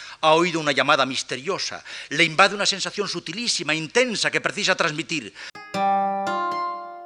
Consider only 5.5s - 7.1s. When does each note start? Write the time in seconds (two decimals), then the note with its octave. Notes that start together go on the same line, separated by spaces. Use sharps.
5.55 G#4
5.74 G3
6.27 F4
6.51 C6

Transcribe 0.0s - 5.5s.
ha oído una llamada misteriosa, le invade una sensación sutilísima, intensa, que precisa transmitir,